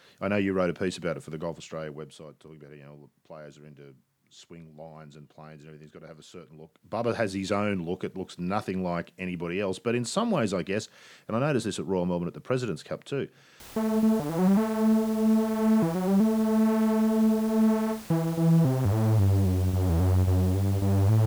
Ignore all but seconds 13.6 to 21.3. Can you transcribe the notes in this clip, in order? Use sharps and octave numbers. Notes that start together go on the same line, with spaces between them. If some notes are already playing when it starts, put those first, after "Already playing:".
A3
A3
D3
E3
F#3
G3
A3
E3
F#3
G3
A3
E3
E3
C3
G2
A2
G2
F#2
F#2
E2
F#2
F#2
G2
G2
A2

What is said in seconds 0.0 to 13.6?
I know you wrote a piece about it for the Golf Australia website, talking about you know players are into swing lines and planes and everything's got to have a certain look. Bubba has his own look. It looks nothing like anybody else. But in some ways, I guess, and I noticed this at Royal Melbourne at the President's Cup too,